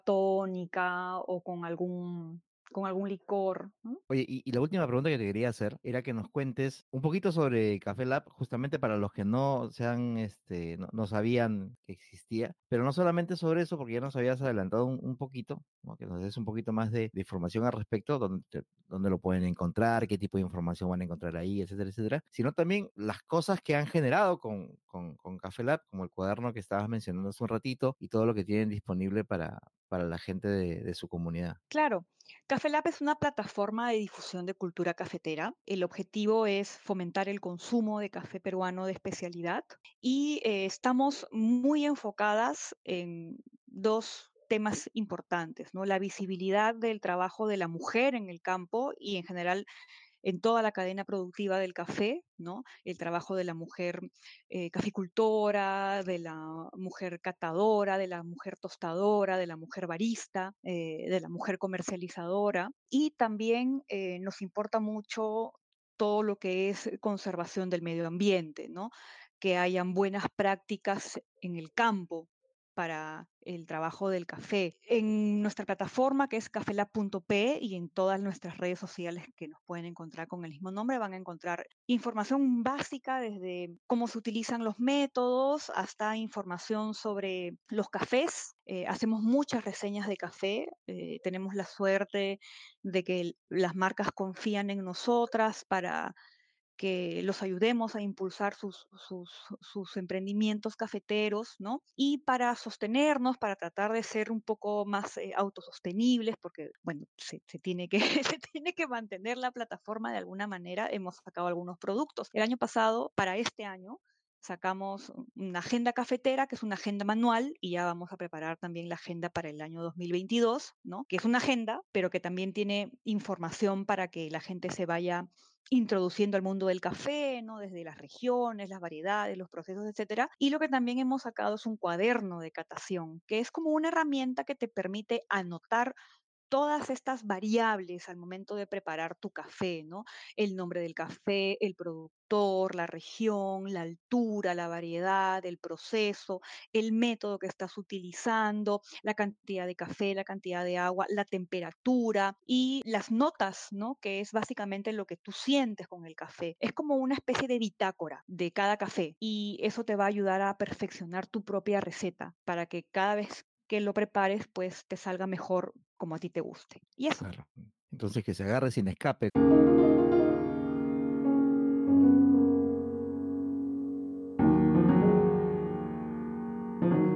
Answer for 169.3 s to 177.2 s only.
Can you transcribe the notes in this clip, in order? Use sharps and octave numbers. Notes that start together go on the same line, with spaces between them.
D#2 C#3 A#3
D#4
F4
F4
D#4
F4
F4
D#4
C#4
F#2 C#3 C#4
B3
B3
A#3
D#2 D#3 F#3
F3
F#3
G#3
F3
D#3 F#3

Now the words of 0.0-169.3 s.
tónica o con algún con algún licor. Oye, y, la última pregunta que te quería hacer era que nos cuentes un poquito sobre Café Lab, justamente para los que no sean, este, no, sabían que existía, pero no solamente sobre eso, porque ya nos habías adelantado un, poquito, que nos des un poquito más de, información al respecto, dónde, dónde lo pueden encontrar, qué tipo de información van a encontrar ahí, etcétera, etcétera, sino también las cosas que han generado con, con, con Café Lab, como el cuaderno que estabas mencionando hace un ratito y todo lo que tienen disponible para, para la gente de, su comunidad. Claro. Café Lab es una plataforma de difusión de cultura cafetera. El objetivo es fomentar el consumo de café peruano de especialidad y eh, estamos muy enfocadas en dos temas importantes, ¿no? La visibilidad del trabajo de la mujer en el campo y en general en toda la cadena productiva del café, ¿no? El trabajo de la mujer eh, caficultora, de la mujer catadora, de la mujer tostadora, de la mujer barista, eh, de la mujer comercializadora. Y también eh, nos importa mucho todo lo que es conservación del medio ambiente, ¿no? Que hayan buenas prácticas en el campo para el trabajo del café. En nuestra plataforma que es cafelab.p y en todas nuestras redes sociales que nos pueden encontrar con el mismo nombre van a encontrar información básica desde cómo se utilizan los métodos hasta información sobre los cafés. Eh, hacemos muchas reseñas de café. Eh, tenemos la suerte de que las marcas confían en nosotras para que los ayudemos a impulsar sus, sus, emprendimientos cafeteros, ¿no? Y para sostenernos, para tratar de ser un poco más eh, autosostenibles, porque, bueno, se, tiene que, se tiene que mantener la plataforma de alguna manera, hemos sacado algunos productos. El año pasado, para este año, sacamos una agenda cafetera, que es una agenda manual, y ya vamos a preparar también la agenda para el año 2022, ¿no? Que es una agenda, pero que también tiene información para que la gente se vaya introduciendo al mundo del café, ¿no? Desde las regiones, las variedades, los procesos, etcétera. Y lo que también hemos sacado es un cuaderno de catación, que es como una herramienta que te permite anotar todas estas variables al momento de preparar tu café, ¿no? El nombre del café, el productor, la región, la altura, la variedad, el proceso, el método que estás utilizando, la cantidad de café, la cantidad de agua, la temperatura y las notas, ¿no? Que es básicamente lo que tú sientes con el café. Es como una especie de bitácora de cada café y eso te va a ayudar a perfeccionar tu propia receta para que cada vez que lo prepares, pues te salga mejor como a ti te guste. Y eso. Entonces que se agarre sin escape